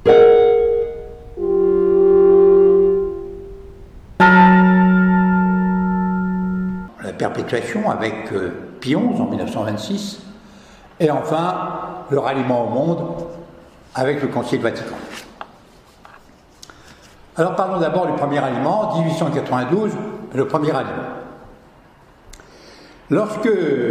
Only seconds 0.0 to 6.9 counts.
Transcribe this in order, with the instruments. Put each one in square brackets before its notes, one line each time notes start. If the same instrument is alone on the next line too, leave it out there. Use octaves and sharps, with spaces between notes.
[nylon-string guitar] G#4 A#4 D#5 F#5
[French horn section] F#3 F4 G4
[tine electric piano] F#3 [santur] A4 A#4 A5